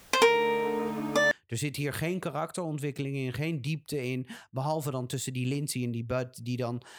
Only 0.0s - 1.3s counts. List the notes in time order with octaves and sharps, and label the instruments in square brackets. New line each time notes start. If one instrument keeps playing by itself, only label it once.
[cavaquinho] C5
[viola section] D3 A3 D#4 [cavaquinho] A#4
[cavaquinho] D5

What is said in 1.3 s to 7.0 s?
Er zit hier geen karakterontwikkeling in, geen diepte in. Behalve dan tussen die Lindsay en die Bud, die dan